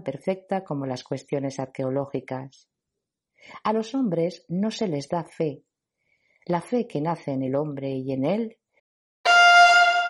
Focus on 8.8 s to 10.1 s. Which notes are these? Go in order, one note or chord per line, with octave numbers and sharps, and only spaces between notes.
F5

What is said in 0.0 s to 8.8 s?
perfecta como las cuestiones arqueológicas? A los hombres no se les da fe. La fe que nace en el hombre y en él